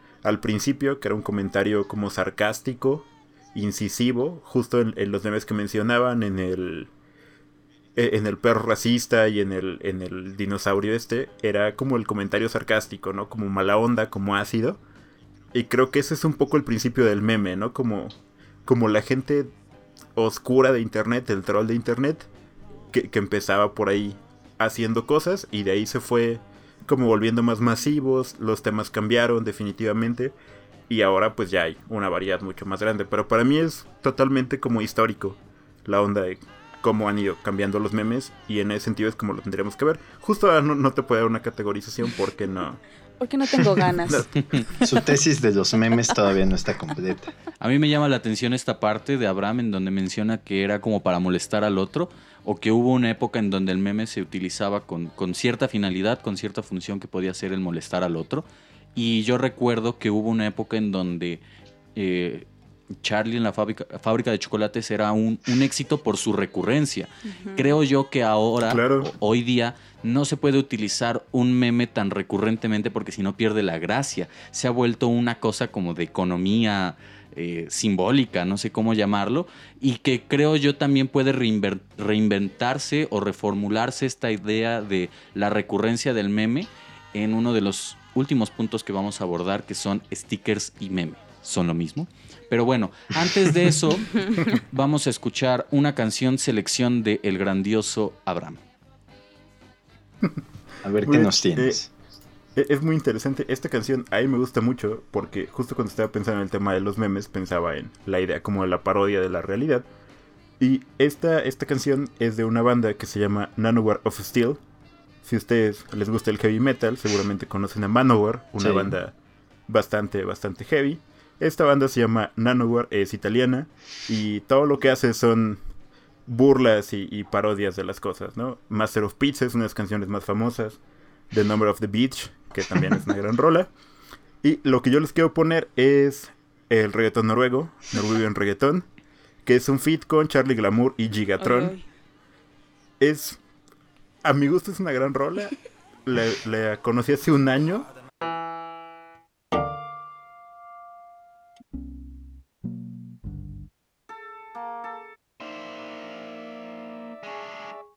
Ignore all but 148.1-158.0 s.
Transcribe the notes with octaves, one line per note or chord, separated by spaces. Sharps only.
E3
D3 D#3 F5 D6
C2 B3 C#4
B2 F#3 A#3
G#1 C#2 G2 D3
A4
A#3
A4
A#3 D#4 C5 D5 E5
G#3 D4 G#4 G#5 C#6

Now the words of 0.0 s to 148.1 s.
al principio, que era un comentario como sarcástico, incisivo, justo en, los memes que mencionaban, en el e- en el perro racista y en el, en el dinosaurio este, era como el comentario sarcástico, ¿no? Como mala onda, como ácido. Y creo que ese es un poco el principio del meme, ¿no? Como, como la gente oscura de internet, el troll de internet, que, que empezaba por ahí haciendo cosas y de ahí se fue como volviendo más masivos, los temas cambiaron definitivamente y ahora pues ya hay una variedad mucho más grande, pero para mí es totalmente como histórico la onda de cómo han ido cambiando los memes y en ese sentido es como lo tendríamos que ver. Justo ahora no, no te puedo dar una categorización porque no. Porque no tengo ganas. Su tesis de los memes todavía no está completa. A mí me llama la atención esta parte de Abraham en donde menciona que era como para molestar al otro o que hubo una época en donde el meme se utilizaba con, con cierta finalidad, con cierta función que podía ser el molestar al otro. Y yo recuerdo que hubo una época en donde eh, Charlie en la fábrica, fábrica de chocolates era un, un éxito por su recurrencia. Creo yo que ahora, Claro. hoy día, no se puede utilizar un meme tan recurrentemente porque si no pierde la gracia. Se ha vuelto una cosa como de economía eh, simbólica, no sé cómo llamarlo, y que creo yo también puede reinventarse o reformularse esta idea de la recurrencia del meme en uno de los últimos puntos que vamos a abordar, que son stickers y meme. ¿Son lo mismo? Pero bueno, antes de eso, vamos a escuchar una canción selección de El grandioso Abraham. A ver qué bien, nos tienes. E- Es muy interesante. Esta canción a mí me gusta mucho porque justo cuando estaba pensando en el tema de los memes pensaba en la idea como de la parodia de la realidad. Y esta, esta canción es de una banda que se llama Nanowar of Steel. Si a ustedes les gusta el heavy metal, seguramente conocen a Manowar, una Sí. banda bastante, bastante heavy. Esta banda se llama Nanowar, es italiana y todo lo que hace son burlas y, y parodias de las cosas, ¿no? Master of Pizza es una de las canciones más famosas. The Number of the Beach, que también es una gran rola. Y lo que yo les quiero poner es el reggaetón noruego, Norwegian Reggaeton, que es un feat con Charlie Glamour y Gigatron. Es, a mi gusto es una gran rola. La, la conocí hace un año,